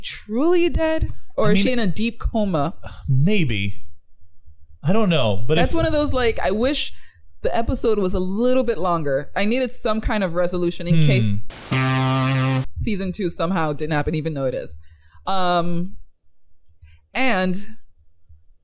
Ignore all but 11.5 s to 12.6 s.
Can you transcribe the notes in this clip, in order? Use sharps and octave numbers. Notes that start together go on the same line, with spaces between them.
C3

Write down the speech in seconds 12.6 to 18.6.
season two somehow didn't happen, even though it is. Um, and